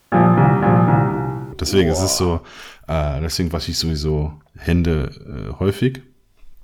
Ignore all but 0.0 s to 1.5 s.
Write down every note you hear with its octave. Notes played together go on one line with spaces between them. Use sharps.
A#2 F3
C2
A#2 F3
C2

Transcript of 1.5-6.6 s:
Deswegen oh. ist es so, äh, deswegen wasche ich sowieso Hände äh, häufig.